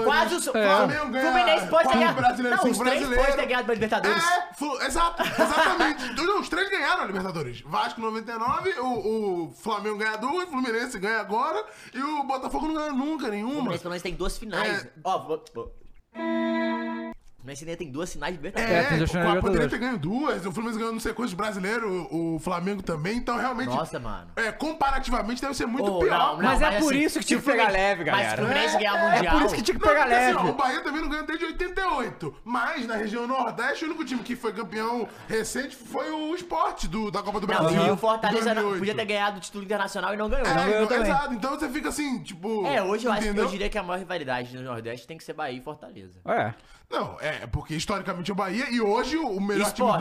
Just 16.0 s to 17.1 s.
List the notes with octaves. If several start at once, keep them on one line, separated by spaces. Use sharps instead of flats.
A#3 E4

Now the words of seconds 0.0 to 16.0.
Quase o Flamengo ganha. Fluminense pode ter ganhado. Brasileiro, Não, os três podem ter ganhado a Libertadores. É, flu- exato, exatamente. Não, os três ganharam a Libertadores. Vasco 99, o, o Flamengo ganha duas, o Fluminense ganha agora e o Botafogo não ganha nunca O nenhuma. Fluminense pelo menos tem duas finais. É. Ó, vou- vou-